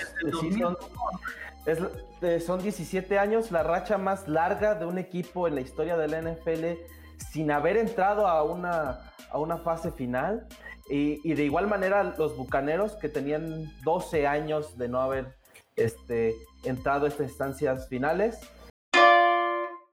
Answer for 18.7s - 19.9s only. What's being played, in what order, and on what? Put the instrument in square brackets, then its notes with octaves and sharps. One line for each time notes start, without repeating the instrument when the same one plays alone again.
[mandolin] F4 D5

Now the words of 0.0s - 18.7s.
desde el 2002. es- eh, son 17 años, la racha más larga de un equipo en la historia de la NFL sin haber entrado a una, a una fase final. Y, de igual manera los Bucaneros que tenían 12 años de no haber este, entrado a estas instancias finales.